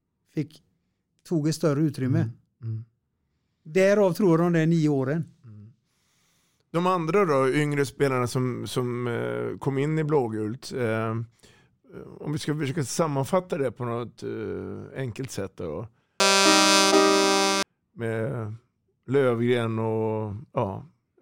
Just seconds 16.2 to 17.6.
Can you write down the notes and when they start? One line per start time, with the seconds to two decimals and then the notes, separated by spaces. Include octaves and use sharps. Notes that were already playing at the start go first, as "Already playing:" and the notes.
Already playing: G3 C5 D#5
16.45 D#4 G4
16.92 G3 D#4 G4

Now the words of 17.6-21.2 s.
Med Lövgren och ja,